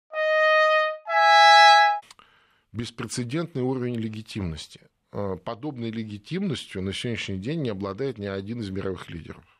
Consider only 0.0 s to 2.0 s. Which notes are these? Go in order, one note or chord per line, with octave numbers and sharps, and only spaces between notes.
D#5
E5 G#5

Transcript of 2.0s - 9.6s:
беспрецедентный уровень легитимности. А, подобной легитимностью на сегодняшний день не обладает ни один из мировых лидеров,